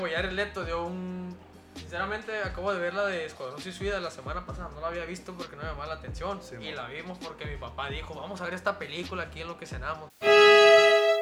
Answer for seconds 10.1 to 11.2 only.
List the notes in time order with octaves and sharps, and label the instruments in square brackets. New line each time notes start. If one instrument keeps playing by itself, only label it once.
[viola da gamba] G#4 [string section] E5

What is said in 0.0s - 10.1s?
güey, Jared Leto dio un... Sinceramente, acabo de ver la de Escuadrón Suicida la semana pasada. No la había visto porque no me llamaba la atención. Sí, y la vimos porque mi papá dijo, vamos a ver esta película aquí en lo que cenamos.